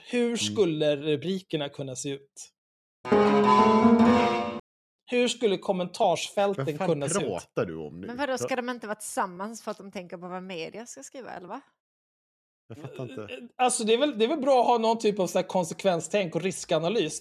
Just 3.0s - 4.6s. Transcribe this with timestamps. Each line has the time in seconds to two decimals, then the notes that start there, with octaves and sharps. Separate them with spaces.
3.05 B2
3.12 C3 G#3
3.27 C#3
3.44 B2
3.59 A3
3.82 A#3
3.99 B2 A#3
4.05 A#2 B3